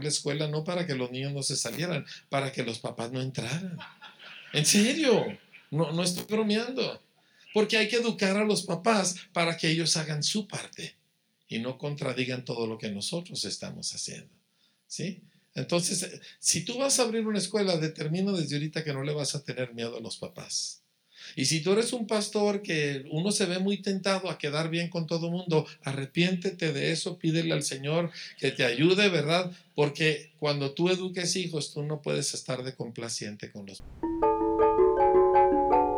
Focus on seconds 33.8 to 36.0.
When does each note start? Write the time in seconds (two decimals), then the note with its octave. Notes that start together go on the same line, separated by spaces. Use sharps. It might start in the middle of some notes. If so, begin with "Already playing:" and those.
34.03 E4
34.22 A4 D5 A5
34.41 E4
34.59 A4 D5 A5
34.78 F#4
34.97 C#5 G#5
35.14 F#4
35.34 C#5 G#5
35.52 D4
35.70 G#4 B4 F#5 A5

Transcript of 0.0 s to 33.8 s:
la escuela, no para que los niños no se salieran, para que los papás no entraran. En serio, no, no estoy bromeando. Porque hay que educar a los papás para que ellos hagan su parte y no contradigan todo lo que nosotros estamos haciendo. ¿Sí? Entonces, eh, si tú vas a abrir una escuela, determina desde ahorita que no le vas a tener miedo a los papás. Y si tú eres un pastor que uno se ve muy tentado a quedar bien con todo mundo, arrepiéntete de eso, pídele al Señor que te ayude, ¿verdad? Porque cuando tú eduques hijos, tú no puedes estar de complaciente con los